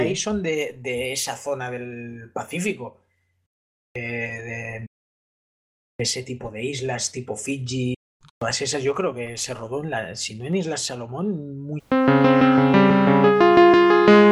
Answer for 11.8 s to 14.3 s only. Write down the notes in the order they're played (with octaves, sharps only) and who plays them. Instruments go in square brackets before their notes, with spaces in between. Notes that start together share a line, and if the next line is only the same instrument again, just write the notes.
[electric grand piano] C4
C#3
C4
C4
C#3
G3
G3
C#3
G#4
F4
F4
F4
G#4
G#3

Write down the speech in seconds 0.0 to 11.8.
hay son de, de, esa zona del Pacífico. De, de, ese tipo de islas, tipo Fiji. Todas esas, yo creo que se rodó en la, si no en Islas Salomón, muy